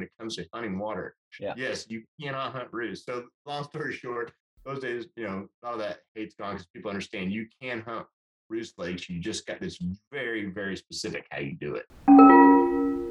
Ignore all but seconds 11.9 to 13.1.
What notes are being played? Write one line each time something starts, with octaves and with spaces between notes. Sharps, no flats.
C#4
A#4
F4